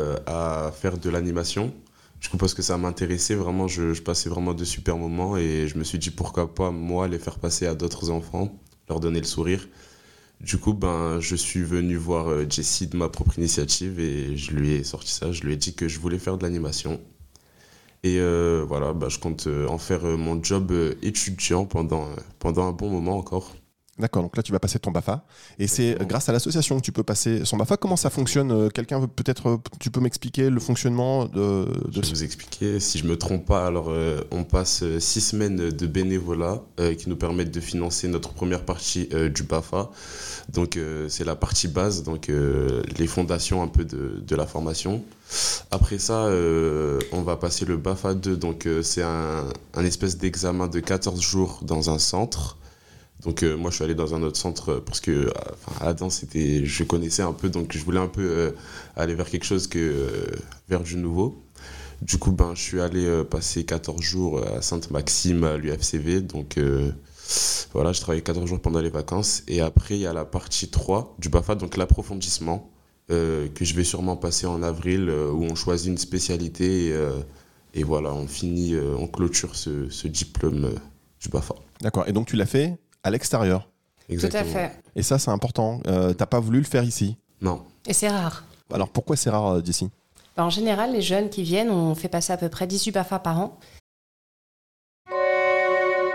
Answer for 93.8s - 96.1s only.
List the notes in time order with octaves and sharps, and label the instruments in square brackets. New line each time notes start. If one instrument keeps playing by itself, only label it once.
[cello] F#4 [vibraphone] C#5 D5 C6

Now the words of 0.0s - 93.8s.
à faire de l'animation. Du coup, parce que ça m'intéressait vraiment, je, passais vraiment de super moments et je me suis dit pourquoi pas moi les faire passer à d'autres enfants, leur donner le sourire. Du coup, ben, je suis venu voir euh, Jessie de ma propre initiative et je lui ai sorti ça. Je lui ai dit que je voulais faire de l'animation. Et euh, voilà, ben, je compte euh, en faire mon job étudiant pendant, pendant un bon moment encore. D'accord, donc là tu vas passer ton BAFA. Et c'est grâce à l'association que tu peux passer son BAFA. Comment ça fonctionne euh, Quelqu'un veut peut-être, euh, tu peux m'expliquer le fonctionnement de, de... Je vais vous expliquer. Si je me trompe pas, alors euh, on passe six semaines de bénévolat qui nous permettent de financer notre première partie du BAFA. Donc c'est la partie base, donc les fondations un peu de, de la formation. Après ça, on va passer le BAFA 2, donc c'est un, un espèce d'examen de 14 jours dans un centre. Donc euh, moi je suis allé dans un autre centre euh, parce que euh, à Adam c'était je connaissais un peu donc je voulais un peu aller vers quelque chose que vers du nouveau. Du coup ben je suis allé passer 14 jours à Sainte-Maxime à l'UFCV donc voilà, je travaillais 14 jours pendant les vacances et après il y a la partie 3 du BAFA donc l'approfondissement que je vais sûrement passer en avril où on choisit une spécialité et, et voilà, on finit on clôture ce, ce diplôme du BAFA. D'accord. Et donc tu l'as fait à l'extérieur. Tout à fait. Et ça, c'est important. Euh, T'as pas voulu le faire ici Non. Et c'est rare. Alors pourquoi c'est rare d'ici bah, En général, les jeunes qui viennent, on fait passer à peu près 18 BAFA par an.